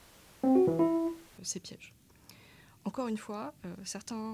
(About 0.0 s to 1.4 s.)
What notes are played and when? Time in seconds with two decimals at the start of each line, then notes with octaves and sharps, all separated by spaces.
0.44 C4
0.55 F#4
0.67 E3
0.79 E4